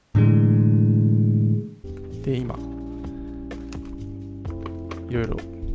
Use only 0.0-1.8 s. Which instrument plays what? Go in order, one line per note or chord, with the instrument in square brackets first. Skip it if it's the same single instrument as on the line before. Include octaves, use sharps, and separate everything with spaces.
[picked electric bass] A2 D3 E3 G#3